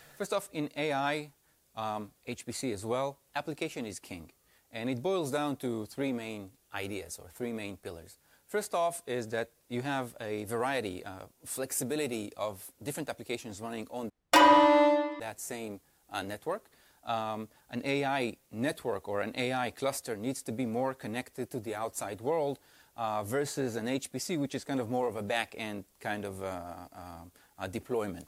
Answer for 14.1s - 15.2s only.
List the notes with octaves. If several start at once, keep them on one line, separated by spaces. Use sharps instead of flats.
D4 D#4 B5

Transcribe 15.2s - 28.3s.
that same uh, network. Um, an AI network or an AI cluster needs to be more connected to the outside world uh, versus an HPC, which is kind of more of a back end kind of uh, uh, uh, deployment.